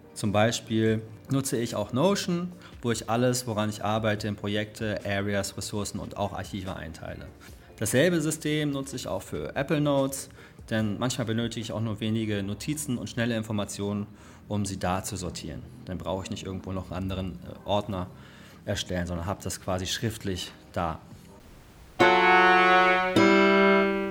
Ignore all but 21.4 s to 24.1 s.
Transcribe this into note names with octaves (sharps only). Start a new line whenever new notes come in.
F#3 F4 A4 F#5
G3 E4